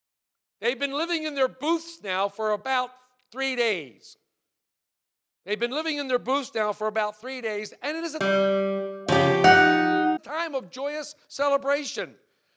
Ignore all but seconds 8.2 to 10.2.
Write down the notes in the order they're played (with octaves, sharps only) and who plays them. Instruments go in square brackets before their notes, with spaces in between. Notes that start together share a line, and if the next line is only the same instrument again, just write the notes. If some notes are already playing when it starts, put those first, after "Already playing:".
[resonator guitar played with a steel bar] G3
[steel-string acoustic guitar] C#3 [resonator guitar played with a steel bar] F3 G4
[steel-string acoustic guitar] D#4 [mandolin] F#5